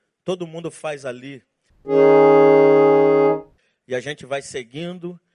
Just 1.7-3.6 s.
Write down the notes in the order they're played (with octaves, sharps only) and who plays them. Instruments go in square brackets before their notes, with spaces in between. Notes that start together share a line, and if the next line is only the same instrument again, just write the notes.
[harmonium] D#3 C#4 G#4